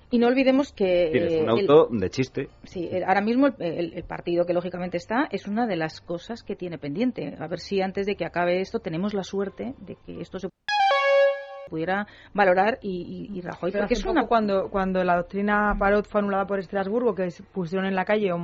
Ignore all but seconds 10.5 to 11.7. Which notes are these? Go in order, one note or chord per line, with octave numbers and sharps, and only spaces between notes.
G#5
G5
C#5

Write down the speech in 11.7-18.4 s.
pudiera valorar y, y, Rajoy... porque es una... cuando, cuando la doctrina Parot fue anulada por Estrasburgo, que pusieron en la calle un